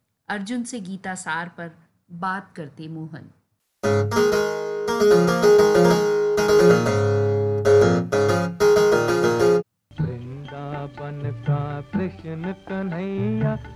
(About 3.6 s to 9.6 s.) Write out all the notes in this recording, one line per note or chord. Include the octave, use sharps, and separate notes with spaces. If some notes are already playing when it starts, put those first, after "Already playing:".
G#2 C#3
A#3
D#3 G#3
D#3 G#3
A#3
G#3
C#3 F3
F3 A#3
D#3 G#3
D#3 G#3
C#3 F3
A#3
D#3 G#3
D#3 G#3
D#3 G#3
C#3 F3
A#2 D#3
G#2 C#3
G#2 C#3
F2 A#2
G#2 C#3
C#3 F3
D#3 G#3
D#3 G#3
A#2 D#3
C#3 F3
A#2 D#3
C#3 F3